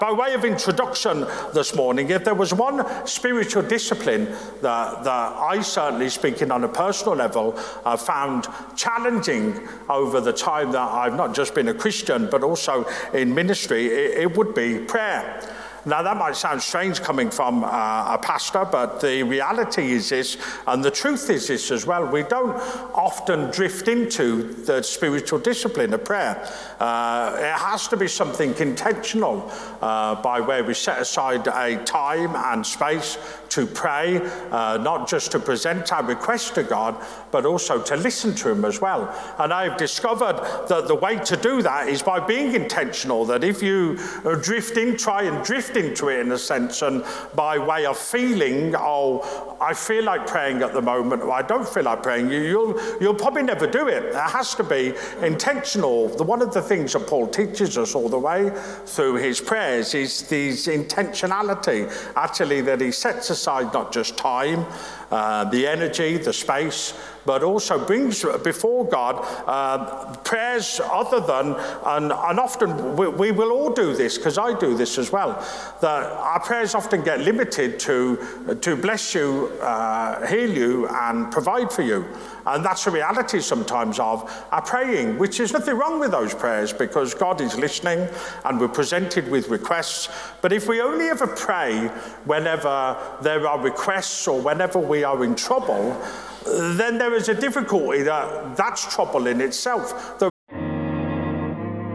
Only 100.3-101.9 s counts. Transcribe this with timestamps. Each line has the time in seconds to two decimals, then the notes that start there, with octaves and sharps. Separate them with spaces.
100.50 F2 D#3 A#3 C#4
101.56 G#2 F3 A#3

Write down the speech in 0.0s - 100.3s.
by way of introduction this morning, if there was one spiritual discipline that, that I certainly, speaking on a personal level, uh, found challenging over the time that I've not just been a Christian but also in ministry, it, it would be prayer. Now, that might sound strange coming from uh, a pastor, but the reality is this, and the truth is this as well. We don't often drift into the spiritual discipline of prayer. Uh, it has to be something intentional uh, by where we set aside a time and space to pray, uh, not just to present our request to God, but also to listen to Him as well. And I've discovered that the way to do that is by being intentional, that if you drift in, try and drift into it in a sense, and by way of feeling, oh, I feel like praying at the moment, or I don't feel like praying, you, you'll, you'll probably never do it. It has to be intentional. One of the things that Paul teaches us all the way through his prayers is this intentionality, actually, that he sets aside not just time, uh, the energy, the space, but also brings before God uh, prayers other than, and, and often we, we will all do this, because I do this as well, that our prayers often get limited to, to bless you, uh, heal you, and provide for you. And that's the reality sometimes of our praying, which is nothing wrong with those prayers because God is listening and we're presented with requests. But if we only ever pray whenever there are requests or whenever we are in trouble, then there is a difficulty that that's trouble in itself. That